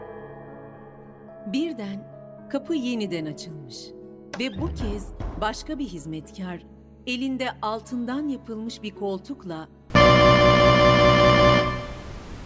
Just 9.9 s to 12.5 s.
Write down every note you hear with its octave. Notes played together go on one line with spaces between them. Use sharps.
B1 D5 C6